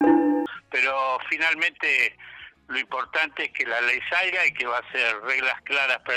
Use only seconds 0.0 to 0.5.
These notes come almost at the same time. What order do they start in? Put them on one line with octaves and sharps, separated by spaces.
D4 B4 E4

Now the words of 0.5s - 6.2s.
Pero finalmente lo importante es que la ley salga y que va a ser reglas claras para